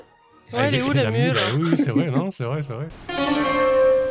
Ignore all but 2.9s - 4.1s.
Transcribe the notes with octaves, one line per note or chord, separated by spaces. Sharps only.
F4
C#4
D4
A3
C4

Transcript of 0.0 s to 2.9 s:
Ouais, elle est où, la mule Oui, oui, c'est vrai, non, c'est vrai, c'est vrai.